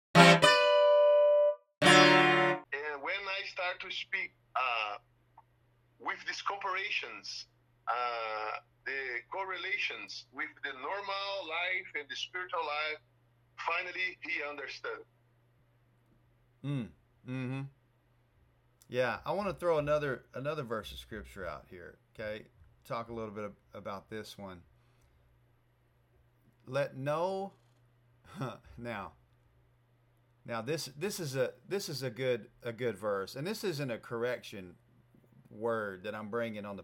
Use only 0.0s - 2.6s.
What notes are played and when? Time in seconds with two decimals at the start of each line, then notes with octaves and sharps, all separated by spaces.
0.15 E3 G3 C4
0.42 B4 D5
1.82 D3 F#3 F4